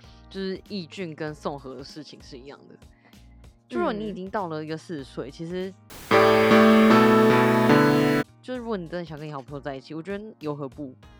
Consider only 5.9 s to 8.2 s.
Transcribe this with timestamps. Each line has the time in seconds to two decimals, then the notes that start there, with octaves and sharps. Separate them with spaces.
6.11 A2 A3 G4 D5
6.51 A2 A3 G4 D5
6.90 B2 A3 E4 A4
7.30 B2 A3 E4 A4
7.69 D3 B3 E4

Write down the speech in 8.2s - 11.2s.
就是如果你真的想跟你好朋友在一起，我觉得有何不？